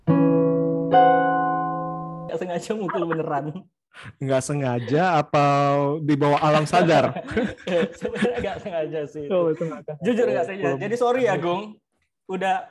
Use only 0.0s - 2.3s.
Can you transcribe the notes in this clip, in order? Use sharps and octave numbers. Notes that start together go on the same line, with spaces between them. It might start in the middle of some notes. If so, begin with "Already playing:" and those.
E3 C#4
G#4 C5 F#5